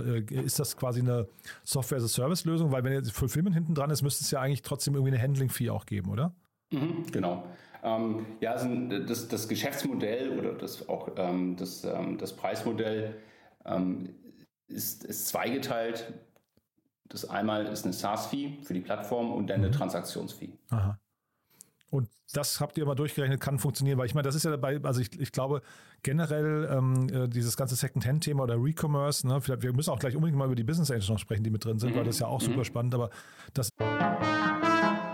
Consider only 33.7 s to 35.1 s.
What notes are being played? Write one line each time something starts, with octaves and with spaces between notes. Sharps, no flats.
A2 D4
F3 G#3
A2 D#4
F3 G#3
A2 E4
F3 G#3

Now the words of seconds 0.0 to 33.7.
äh, ist das quasi eine Software-as-a-Service-Lösung? Weil wenn jetzt Fulfillment hinten dran ist, müsste es ja eigentlich trotzdem irgendwie eine Handling-Fee auch geben, oder? Mhm, genau. Ähm, ja, also das, das, Geschäftsmodell oder das auch ähm, das, ähm, das Preismodell ähm, ist, ist zweigeteilt. Das einmal ist eine SaaS-Fee für die Plattform und dann eine mhm. Transaktionsfee. Aha. Und das habt ihr mal durchgerechnet, kann funktionieren, weil ich meine, das ist ja dabei, also ich, ich glaube generell ähm, äh, dieses ganze Second-Hand-Thema oder Recommerce, ne, wir müssen auch gleich unbedingt mal über die Business Angels noch sprechen, die mit drin sind, mhm. weil das ist ja auch mhm. super spannend, aber das